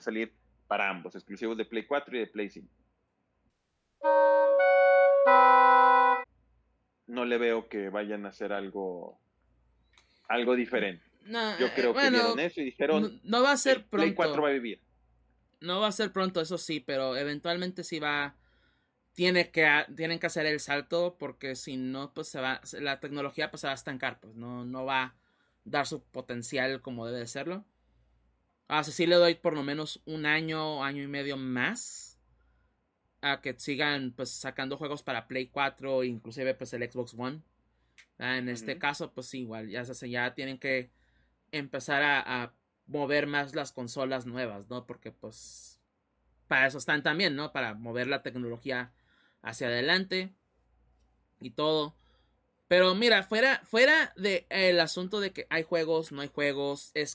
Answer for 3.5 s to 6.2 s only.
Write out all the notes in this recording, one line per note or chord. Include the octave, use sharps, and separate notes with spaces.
D#4 C#5
F#5
C4 B4